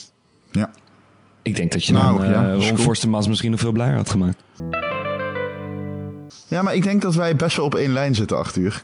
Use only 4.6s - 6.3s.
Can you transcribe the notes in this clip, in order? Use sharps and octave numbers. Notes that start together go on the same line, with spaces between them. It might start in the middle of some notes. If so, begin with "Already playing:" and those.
Already playing: E2 E3
E5
D5
G2 D3 C5
D5
C5
B4